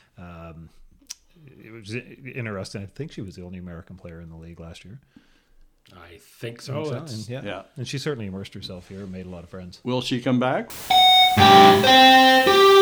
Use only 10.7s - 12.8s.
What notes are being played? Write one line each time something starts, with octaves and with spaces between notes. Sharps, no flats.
F#5
G#2 G4
C5 G5
G4